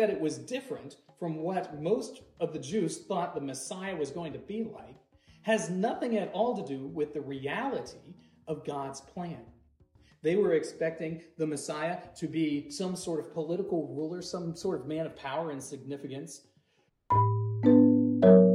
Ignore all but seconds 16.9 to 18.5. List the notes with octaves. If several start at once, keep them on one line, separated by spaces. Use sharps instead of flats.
A2 B5
B3 D4 B4
F#3 A#4 C#5 E5